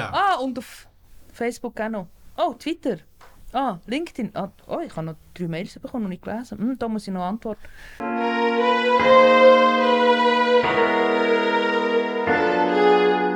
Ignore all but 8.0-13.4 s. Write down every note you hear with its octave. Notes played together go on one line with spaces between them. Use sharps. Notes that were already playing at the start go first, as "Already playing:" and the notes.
Already playing: A#3 C#4 F4 A4 C#5
A#4
B4
A#3 D#4 G#4 C5
B4
G#3 B3 E4 G#4 A#4 C#5
F#3 B3 D4 F4 A4
G#4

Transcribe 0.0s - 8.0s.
Ah, und auf Facebook auch noch. Oh, Twitter. Ah, LinkedIn. Ah, oh, ich habe noch drei Mails bekommen und nicht gelesen. Hm, da muss ich noch antworten.